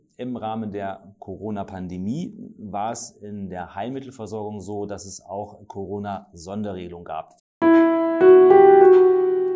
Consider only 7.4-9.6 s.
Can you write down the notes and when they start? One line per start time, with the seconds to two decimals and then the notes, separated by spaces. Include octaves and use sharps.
7.62 E4
8.21 F#4
8.50 G4
8.81 F#4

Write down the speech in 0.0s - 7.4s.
Im Rahmen der Corona-Pandemie war es in der Heilmittelversorgung so, dass es auch Corona-Sonderregelungen gab,